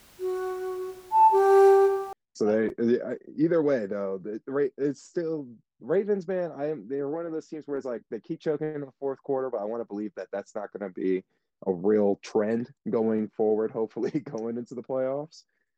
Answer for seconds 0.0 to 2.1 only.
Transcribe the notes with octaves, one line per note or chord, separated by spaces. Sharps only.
F#4
A5
G4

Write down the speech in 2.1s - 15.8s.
so they either way though, the, it's still Ravens. Man, I am. They're one of those teams where it's like they keep choking in the fourth quarter, but I want to believe that that's not going to be a real trend going forward. Hopefully, going into the playoffs.